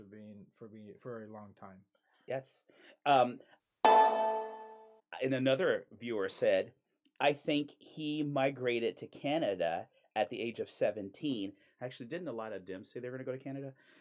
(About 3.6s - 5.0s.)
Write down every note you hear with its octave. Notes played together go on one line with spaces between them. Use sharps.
A3 A4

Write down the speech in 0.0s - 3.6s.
being for being for a long time." Yes. Um,